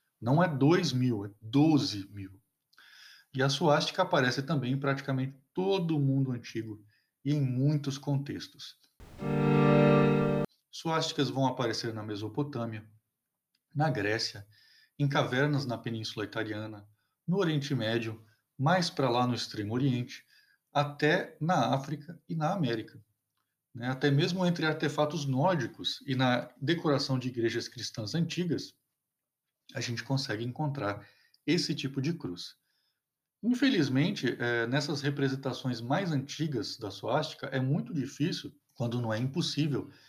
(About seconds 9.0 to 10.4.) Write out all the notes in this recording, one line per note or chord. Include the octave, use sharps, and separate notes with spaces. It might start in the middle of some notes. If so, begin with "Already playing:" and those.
D3 G3 A#3